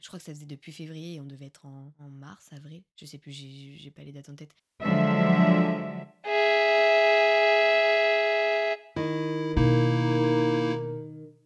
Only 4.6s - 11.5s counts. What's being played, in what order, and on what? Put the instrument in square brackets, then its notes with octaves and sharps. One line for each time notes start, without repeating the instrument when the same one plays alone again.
[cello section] D3 F3 F#3 G#3 E5
[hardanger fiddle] G#4 E5
[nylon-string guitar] D#3 [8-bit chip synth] E4
[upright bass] B2 [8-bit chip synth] A#3 D#4 E4 [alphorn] A#4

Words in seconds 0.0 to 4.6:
Je crois que ça faisait depuis février et on devait être en, en mars, avril. Je sais plus, j'ai pas les dates en tête.